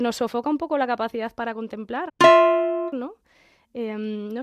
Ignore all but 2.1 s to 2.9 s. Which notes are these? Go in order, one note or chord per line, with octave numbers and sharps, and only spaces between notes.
F4 E5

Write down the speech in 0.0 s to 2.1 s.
nos sofoca un poco la capacidad para contemplar,